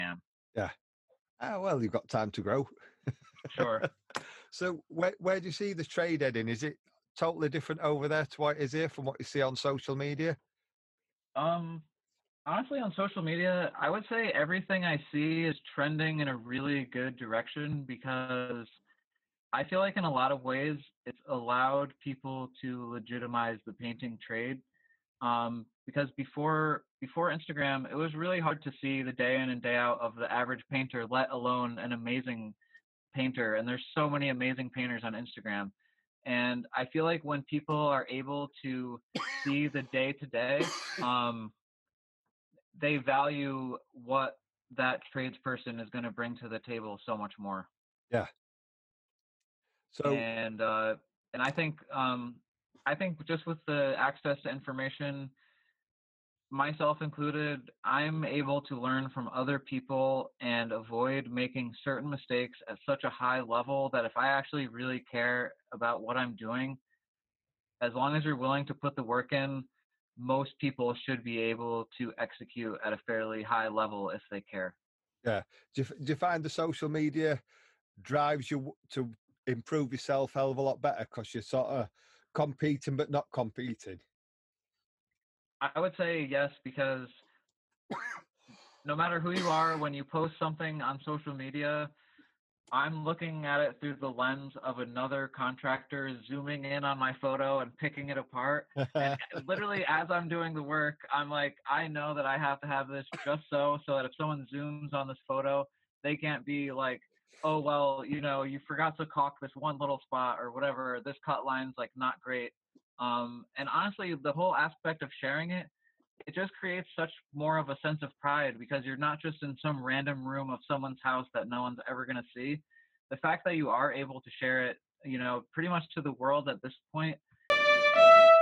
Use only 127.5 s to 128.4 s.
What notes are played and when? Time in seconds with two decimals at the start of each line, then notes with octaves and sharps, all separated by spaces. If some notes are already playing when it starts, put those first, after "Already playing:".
Already playing: D5
127.96 E5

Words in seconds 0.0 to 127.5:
am. Yeah. Ah, well, you've got time to grow. Sure. so, where where do you see the trade heading? Is it totally different over there to what is here from what you see on social media? Um, honestly, on social media, I would say everything I see is trending in a really good direction because I feel like in a lot of ways it's allowed people to legitimize the painting trade. Um, because before before Instagram, it was really hard to see the day in and day out of the average painter, let alone an amazing painter. And there's so many amazing painters on Instagram. And I feel like when people are able to see the day to day, um, they value what that tradesperson is going to bring to the table so much more. Yeah. So and uh, and I think um, I think just with the access to information, myself included, I'm able to learn from other people and avoid making certain mistakes at such a high level that if I actually really care about what I'm doing, as long as you're willing to put the work in, most people should be able to execute at a fairly high level if they care. Yeah. Do you, do you find the social media drives you to improve yourself a hell of a lot better because you're sort of competing but not competing? I would say yes because no matter who you are, when you post something on social media, I'm looking at it through the lens of another contractor zooming in on my photo and picking it apart. and literally, as I'm doing the work, I'm like, I know that I have to have this just so, so that if someone zooms on this photo, they can't be like, oh, well, you know, you forgot to caulk this one little spot or whatever. This cut line's like not great. Um, and honestly, the whole aspect of sharing it, it just creates such more of a sense of pride because you're not just in some random room of someone's house that no one's ever going to see. The fact that you are able to share it, you know, pretty much to the world at this point,